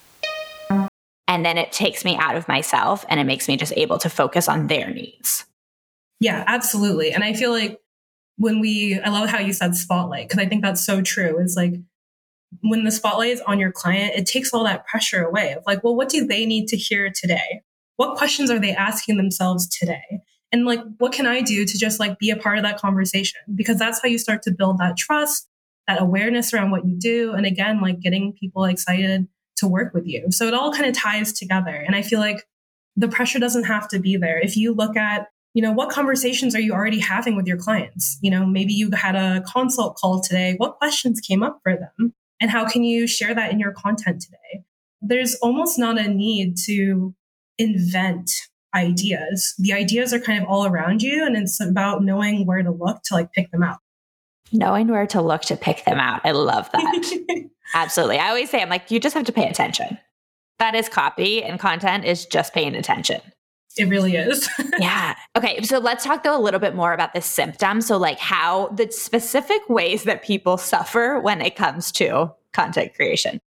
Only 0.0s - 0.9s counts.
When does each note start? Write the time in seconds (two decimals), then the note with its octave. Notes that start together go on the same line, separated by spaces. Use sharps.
0.23 D#5
0.70 G3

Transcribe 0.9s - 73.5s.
And then it takes me out of myself and it makes me just able to focus on their needs. Yeah, absolutely. And I feel like when we, I love how you said spotlight, because I think that's so true. Is like when the spotlight is on your client, it takes all that pressure away of like, well, what do they need to hear today? What questions are they asking themselves today? And like, what can I do to just like be a part of that conversation? Because that's how you start to build that trust, that awareness around what you do. And again, like getting people excited to work with you. So it all kind of ties together. And I feel like the pressure doesn't have to be there. If you look at, you know, what conversations are you already having with your clients? You know, maybe you had a consult call today. What questions came up for them? And how can you share that in your content today? There's almost not a need to invent ideas. The ideas are kind of all around you and it's about knowing where to look to like pick them out knowing where to look to pick them out. I love that. Absolutely. I always say, I'm like, you just have to pay attention. That is copy and content is just paying attention. It really is. yeah. Okay. So let's talk though a little bit more about the symptoms. So, like, how the specific ways that people suffer when it comes to content creation.